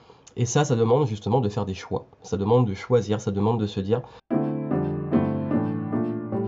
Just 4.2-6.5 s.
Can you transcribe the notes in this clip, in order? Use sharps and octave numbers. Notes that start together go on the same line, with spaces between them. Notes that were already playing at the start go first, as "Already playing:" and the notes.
D3 A3 C4 E4
F2 D3 G3 D4
G2 D3 A3 C4 E4
A2 E3 A3 D4
A#2 A3 D4
A2 G3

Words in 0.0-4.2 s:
Et ça, ça demande justement de faire des choix. Ça demande de choisir, ça demande de se dire,